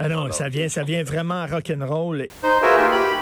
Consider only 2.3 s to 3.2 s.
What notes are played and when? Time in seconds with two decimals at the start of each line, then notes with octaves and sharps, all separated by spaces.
2.43 D#4 C5
2.62 F4 F#4 G#4 A#4 B4 E5
2.77 A#3 D#4 F4 G4
2.92 G4 B5